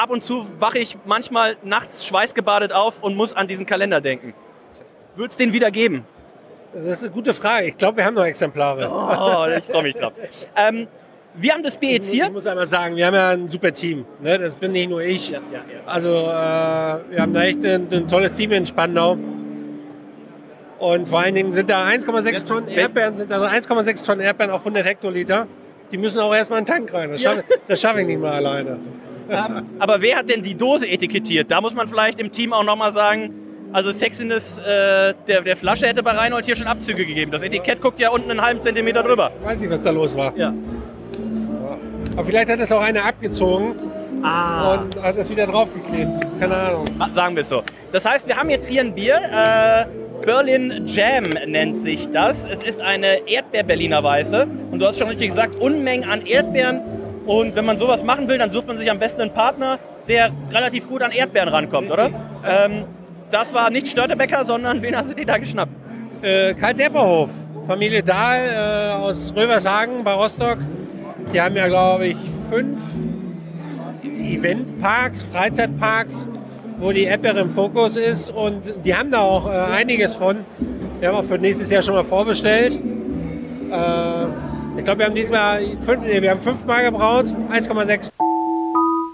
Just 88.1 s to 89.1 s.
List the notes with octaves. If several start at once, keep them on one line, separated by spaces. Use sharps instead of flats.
E4 F#5 A5
E4
E4 B5 D#6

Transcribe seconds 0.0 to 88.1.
ab und zu wache ich manchmal nachts schweißgebadet auf und muss an diesen Kalender denken. Wird es den wieder geben? Das ist eine gute Frage. Ich glaube, wir haben noch Exemplare. Oh, ich freue mich drauf. Ähm, wir haben das Bier jetzt hier. Ich muss einmal sagen, wir haben ja ein super Team. Ne? Das bin nicht nur ich. Ja, ja, ja. Also äh, wir haben da echt ein, ein tolles Team in Spandau. Und vor allen Dingen sind da 1,6 Tonnen Erdbeeren, sind da 1,6 Tonnen Erdbeeren auf 100 Hektoliter. Die müssen auch erstmal in den Tank rein. Das schaffe das schaff ich nicht mal alleine. Ähm, aber wer hat denn die Dose etikettiert? Da muss man vielleicht im Team auch nochmal sagen, also Sexiness äh, der, der Flasche hätte bei Reinhold hier schon Abzüge gegeben. Das Etikett guckt ja unten einen halben Zentimeter drüber. Weiß nicht, was da los war. Ja. Aber vielleicht hat das auch einer abgezogen Ah. und hat das wieder draufgeklebt. Keine Ahnung. Ah, Sagen wir es so. Das heißt, wir haben jetzt hier ein Bier. Äh, Berlin Jam nennt sich das. Es ist eine Erdbeer-Berliner Weiße. Und du hast schon richtig gesagt, Unmengen an Erdbeeren. Und wenn man sowas machen will, dann sucht man sich am besten einen Partner, der relativ gut an Erdbeeren rankommt, oder? Ähm, das war nicht Störtebecker, sondern wen hast du dir da geschnappt? Äh, Karl Sepperhof, Familie Dahl äh, aus Rövershagen bei Rostock. Die haben ja, glaube ich, fünf Eventparks, Freizeitparks, wo die Erdbeere im Fokus ist. Und die haben da auch äh, einiges von. Wir haben auch für nächstes Jahr schon mal vorbestellt. Äh, ich glaube, wir haben diesmal fünf, nee, wir haben fünfmal gebraut, 1,6